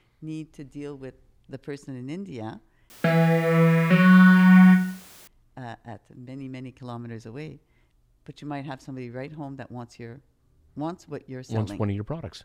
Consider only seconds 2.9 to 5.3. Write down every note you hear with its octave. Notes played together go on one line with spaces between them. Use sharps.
E3
F#3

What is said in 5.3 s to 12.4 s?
uh, at many many kilometers away, but you might have somebody right home that wants your wants what you're selling, Once one of your products.